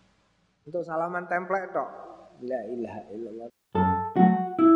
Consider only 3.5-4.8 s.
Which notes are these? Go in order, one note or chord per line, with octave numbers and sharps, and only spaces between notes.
F#2 A4
F#3 A3 F#4
E4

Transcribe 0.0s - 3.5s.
Untuk salaman template tok. La ilaha illallah.